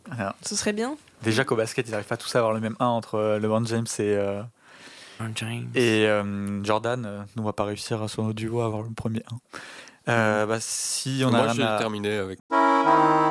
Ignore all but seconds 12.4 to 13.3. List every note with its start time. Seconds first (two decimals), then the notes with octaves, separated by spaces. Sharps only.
12.52 C#4 E4 A#4
12.85 D#3 C4 D#4 E4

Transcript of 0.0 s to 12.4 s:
faire. Ce serait bien. Déjà qu'au basket, ils arrivent pas tous à avoir le même 1 entre euh, LeBron James et, euh, et euh, Jordan. euh, nous, on va pas réussir sur nos duos à avoir le premier 1. Euh, bah, si on a Moi, rien j'ai à- terminé avec.